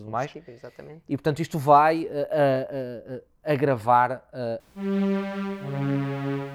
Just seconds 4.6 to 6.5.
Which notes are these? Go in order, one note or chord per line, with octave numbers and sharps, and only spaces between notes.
G3
C#3